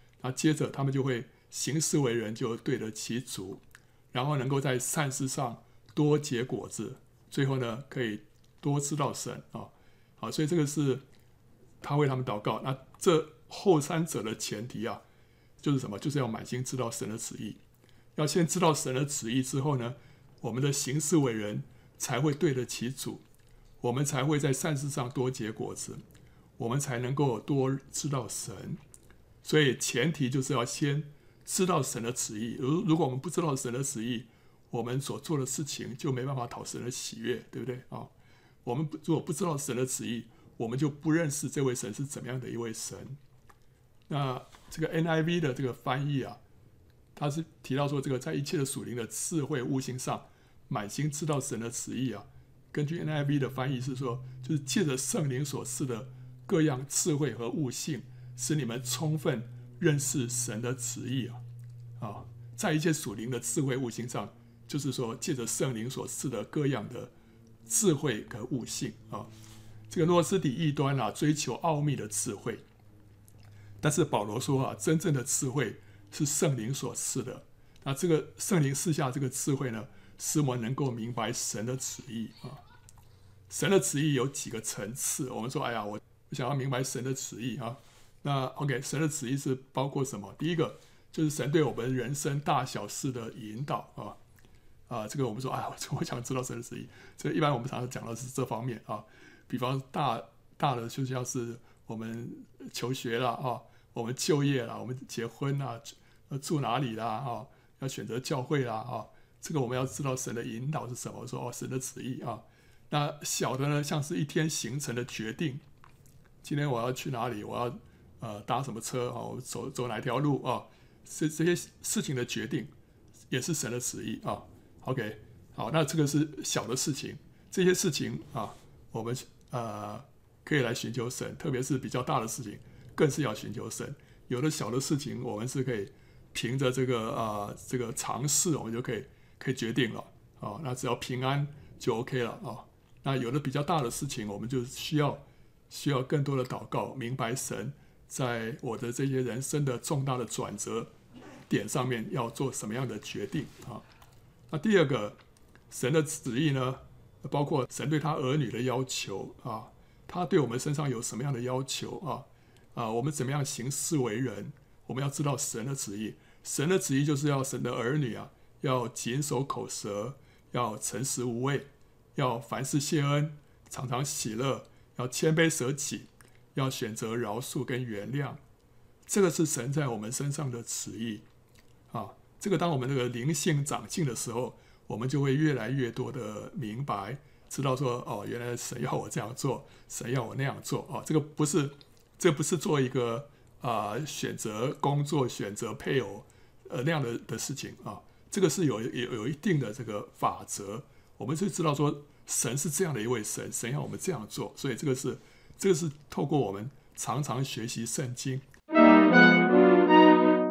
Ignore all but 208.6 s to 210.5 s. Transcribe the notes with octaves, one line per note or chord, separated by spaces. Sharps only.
G3 A#3 D#4 E5
F3 G#3 B3 F#5
F#3 B3 D4 F4
F#3 B3 D#4 A#5